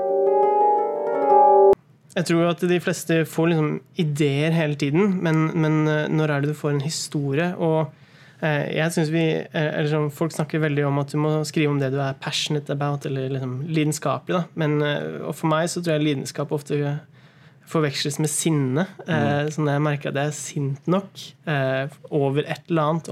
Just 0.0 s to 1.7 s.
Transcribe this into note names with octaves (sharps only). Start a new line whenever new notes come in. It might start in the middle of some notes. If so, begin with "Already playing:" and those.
Already playing: F#3 A#3 G4
D4
G#3 G#4
B3 G#4
E4 A#4
G3 A4
A#3
A#4
C#4 A4
G#4
G3 G4
B3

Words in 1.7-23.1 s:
jeg tror at de fleste får liksom ideer hele tiden, men, men eh, når er det du får en historie? Og eh, jeg synes vi, eh, eller sånn, Folk snakker veldig om at du må skrive om det du er passionate about, eller liksom lidenskapelig. da. Men og For meg så tror jeg lidenskap ofte forveksles med sinne. Eh, så når jeg merker at jeg er sint nok eh, over et eller annet,